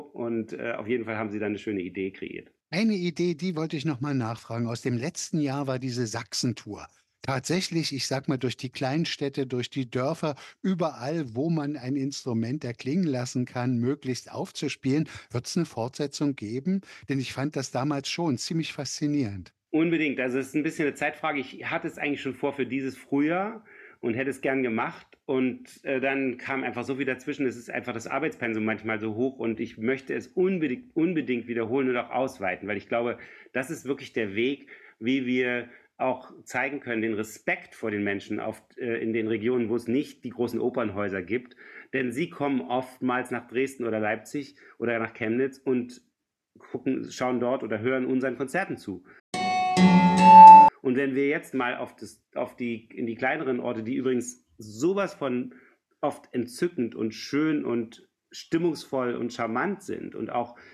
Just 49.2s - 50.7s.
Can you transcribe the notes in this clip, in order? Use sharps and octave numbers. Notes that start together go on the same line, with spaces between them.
F#4
F2 F#3
F#3 C#5 A5
D2